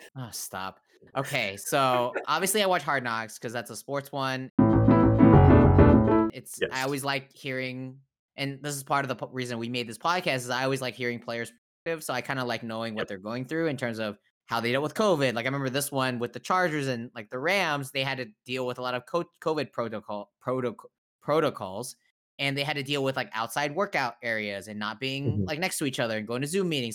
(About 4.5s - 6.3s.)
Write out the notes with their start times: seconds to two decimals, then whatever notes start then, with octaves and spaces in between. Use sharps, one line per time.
4.59 A2 E3
4.73 A1
4.88 A2 E3 B3 E4
5.03 A1
5.19 A2 E3 B3 E4
5.33 F#1
5.48 E2 B2 A3 D4
5.64 F#1
5.78 E2 B2 A3 D4
5.93 A2
6.07 A3 E4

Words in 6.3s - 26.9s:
It's yes. I always like hearing, and this is part of the reason we made this podcast. Is I always like hearing players' so I kind of like knowing what they're going through in terms of how they dealt with COVID. Like I remember this one with the Chargers and like the Rams, they had to deal with a lot of COVID protocol protocol protocols, and they had to deal with like outside workout areas and not being mm-hmm. like next to each other and going to Zoom meetings.